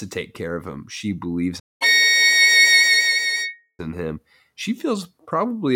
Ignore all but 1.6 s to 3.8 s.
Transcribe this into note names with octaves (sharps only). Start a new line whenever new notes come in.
A#6 C#7